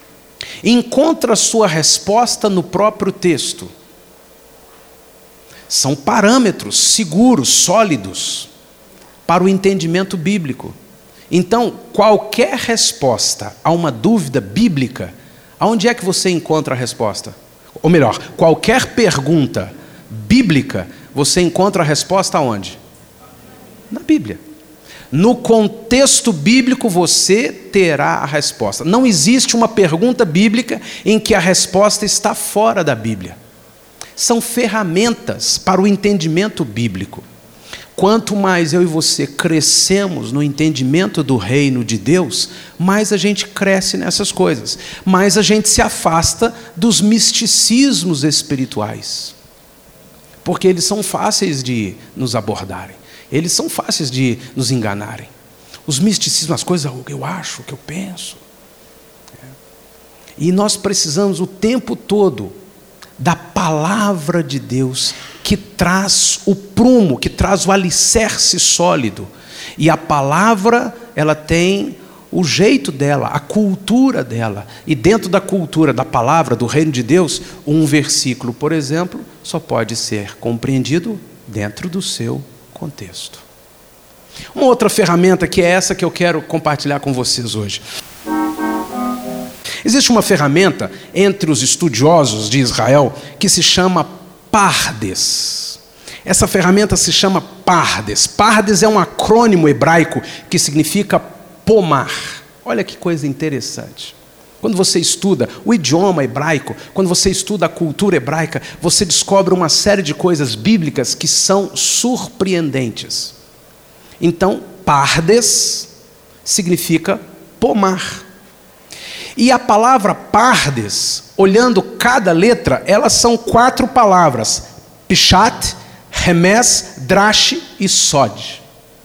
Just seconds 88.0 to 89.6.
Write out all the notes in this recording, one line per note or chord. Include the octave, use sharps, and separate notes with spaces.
A2 F#3 A3 C4 D#4
A2 F#3 A3 C4 D#4
C3 F3 G#3 B3
C3 F3 G#3 B3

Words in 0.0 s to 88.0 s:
encontra sua resposta no próprio texto. São parâmetros seguros, sólidos, para o entendimento bíblico. Então, qualquer resposta a uma dúvida bíblica, aonde é que você encontra a resposta? Ou melhor, qualquer pergunta bíblica, você encontra a resposta aonde? Na Bíblia. No contexto bíblico você terá a resposta. Não existe uma pergunta bíblica em que a resposta está fora da Bíblia são ferramentas para o entendimento bíblico. Quanto mais eu e você crescemos no entendimento do reino de Deus, mais a gente cresce nessas coisas, mais a gente se afasta dos misticismos espirituais. Porque eles são fáceis de nos abordarem, eles são fáceis de nos enganarem. Os misticismos, as coisas, que eu acho, que eu penso. E nós precisamos o tempo todo da palavra de Deus que traz o prumo, que traz o alicerce sólido. E a palavra, ela tem o jeito dela, a cultura dela. E dentro da cultura da palavra do reino de Deus, um versículo, por exemplo, só pode ser compreendido dentro do seu contexto. Uma outra ferramenta que é essa que eu quero compartilhar com vocês hoje.